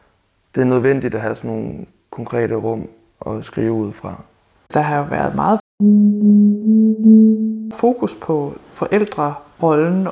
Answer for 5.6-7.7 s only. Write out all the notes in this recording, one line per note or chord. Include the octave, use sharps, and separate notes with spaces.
G#3
G#3
A3
A3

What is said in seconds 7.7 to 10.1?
fokus på forældrerollen